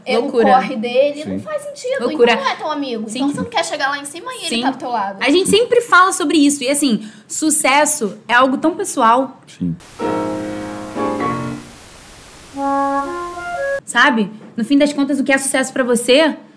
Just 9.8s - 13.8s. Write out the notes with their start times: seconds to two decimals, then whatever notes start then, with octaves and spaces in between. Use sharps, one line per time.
9.99 A#1 G#2 G#3 C4 A#4 E6
10.95 A2 G3 C4 D4 G#4 C#6
11.19 F1 A#2 A#3 D4 C#6 B6
12.54 C#4
13.04 F4
13.35 F5
13.56 C#5